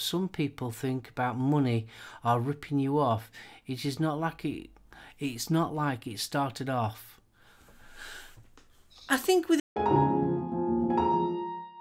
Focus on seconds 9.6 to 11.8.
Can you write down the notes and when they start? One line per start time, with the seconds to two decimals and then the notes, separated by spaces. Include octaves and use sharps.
9.76 G#3 G#5
9.86 A#5
9.91 C#3
9.96 G#5
10.06 F3
10.21 F3
10.37 F3
10.52 F3
10.67 D#2
10.82 F3
10.90 G#5
10.97 G#3 A#5
11.13 F3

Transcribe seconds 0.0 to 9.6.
some people think about money or ripping you off. It is not like it. It's not like it started off. I think with